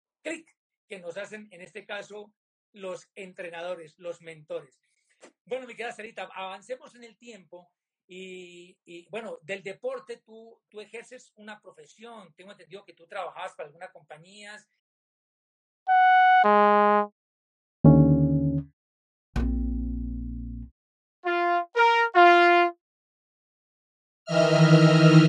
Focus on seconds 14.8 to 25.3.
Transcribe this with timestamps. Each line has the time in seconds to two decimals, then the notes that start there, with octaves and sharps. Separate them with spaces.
15.89 F#5
16.44 G#3
17.84 D#2 D3 C#4
19.36 A#1 C4
21.25 F4
21.76 A#4
22.16 F4
24.25 D#3 E3 D#5 E5 F6